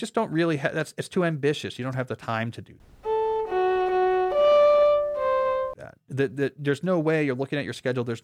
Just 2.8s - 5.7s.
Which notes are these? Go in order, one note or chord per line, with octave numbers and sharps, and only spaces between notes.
A4
F#4
F#4
D5
C5